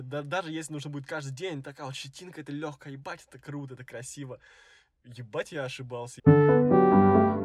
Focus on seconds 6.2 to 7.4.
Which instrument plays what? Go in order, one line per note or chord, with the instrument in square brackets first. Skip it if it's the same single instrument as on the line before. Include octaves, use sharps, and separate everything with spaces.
[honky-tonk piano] D3 [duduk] A4
[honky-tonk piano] B3
[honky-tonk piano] F#3 [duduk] G4
[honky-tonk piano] G2
A3